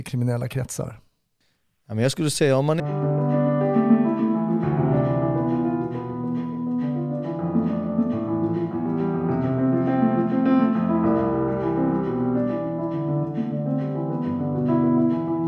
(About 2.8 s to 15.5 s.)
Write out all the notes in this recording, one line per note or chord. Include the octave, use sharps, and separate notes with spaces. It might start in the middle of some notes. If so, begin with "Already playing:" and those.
Already playing: D3
G3
D3
B3
D4
D4
G4
A3
A3
E4
A3
E3
F3
D2
C3
D4
E3
E3
B3
F4
F4
B2
B3
E2
B3
B3
B3
B3
D3
F4
D4
E3
F2
A3
D4
D4
A3
A2
E3
F3
F3
E2
G3
G3
F2
C3
C3
C4
F3
C4
A3
F3
C4
C4
A3
F2
E4
C2
C2
G3
G3
E3
C4
G3
B2
G3
D4
E3
D4
E4
D3
D3
D3
A3
D3
C4
G3
E3
B3
G2
D3
B2
E4
B3
E4
E3
E3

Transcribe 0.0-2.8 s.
i kriminella kretsar? Ja, men jag skulle säga om man